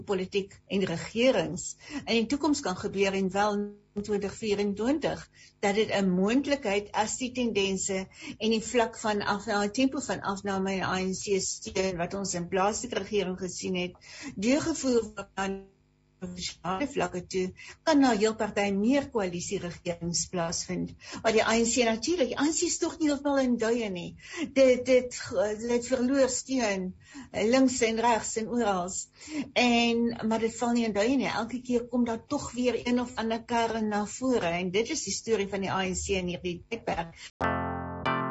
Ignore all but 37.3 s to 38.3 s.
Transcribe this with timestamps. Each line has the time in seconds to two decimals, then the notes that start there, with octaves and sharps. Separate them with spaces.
37.41 F2 C3 F3 A3
38.06 C3 F3 A3 D5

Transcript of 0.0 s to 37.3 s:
politiek en regerings in die toekoms kan gebeur en wel 2024 dat dit 'n moontlikheid as die tendense en die vlak van afname tempo van afname in ANC steun wat ons in plaaslike regering gesien het deurgevoer word provinsiale vlakke toe kan na heel party meer koalisie regerings plaasvind. Maar die ANC natuurlik, die ANC is tog nie heeltemal in duie nie. Dit dit dit verloor steun links en regs en oral. En maar dit val nie in duie nie. Elke keer kom daar tog weer een of ander kar na vore en dit is die storie van die ANC in hierdie tydperk.